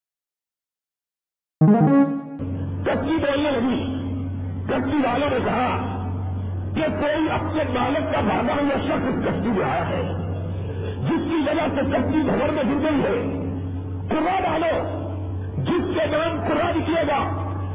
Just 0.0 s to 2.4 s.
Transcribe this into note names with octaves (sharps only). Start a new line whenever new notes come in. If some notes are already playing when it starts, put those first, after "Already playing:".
D#3
G#3
A#3
D#3
C#4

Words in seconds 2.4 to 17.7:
کچی بولنے لگی۔ کچی والوں نے کہا کہ کوئی اپنے مالک کا بھاگا ہوا شخص کشتی میں آیا ہے، جس کی وجہ سے کشتی بھر میں گر گئی ہے۔ کرا ڈالو جس کے نام کرا نکلے گا